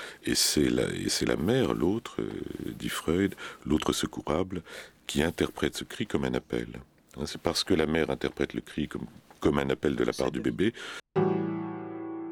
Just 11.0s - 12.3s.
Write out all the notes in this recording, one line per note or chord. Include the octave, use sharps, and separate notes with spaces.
A2 E3 G3 F#4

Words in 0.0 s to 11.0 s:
Et c'est la, et c'est la mère, l'autre, euh, dit Freud, l'autre secourable, qui interprète ce cri comme un appel. Hein, c'est parce que la mère interprète le cri comme, comme un appel de la part du bébé